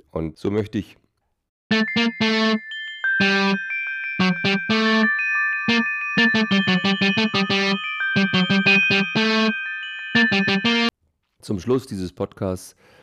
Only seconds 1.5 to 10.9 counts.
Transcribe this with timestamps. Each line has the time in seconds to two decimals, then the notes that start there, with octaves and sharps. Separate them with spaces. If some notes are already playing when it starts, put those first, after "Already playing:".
1.71 A3 A6
1.88 C7
1.97 A#3
2.04 A6
2.21 A3 C7
2.38 A6
2.54 C7
2.71 G7
2.88 G7
3.04 G6
3.20 G3 D#7
3.37 D#7
3.54 G6
3.70 D7
3.87 G6
4.04 D7
4.20 F#3 G6
4.36 G6
4.45 G3
4.53 G6
4.70 A3 D6
4.86 A6
5.03 A6
5.19 D#7
5.35 D6
5.53 D#7
5.68 A#3 D#7
5.86 D#7
6.01 D#7
6.18 A#3 A6
6.35 A3 A6
6.51 G3 G7
6.67 F#3 F#7
6.84 G3 F#7
7.01 G3 D#7
7.18 A3 F#7
7.34 G3 D#6
7.50 G3 F#7
7.67 G7
7.84 D7
8.00 G6
8.16 G3 D7
8.34 F#3 G7
8.50 G3 G6
8.67 G3 D#7
8.83 G6
8.91 G3
8.99 D#7
9.16 A3 G6
9.33 G6
9.49 G6
9.66 A6
9.83 F#7
9.99 A6
10.15 A#3 A6
10.32 G3 D#7
10.48 G3 A6
10.65 A#3 G7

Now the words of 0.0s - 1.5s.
Und so möchte ich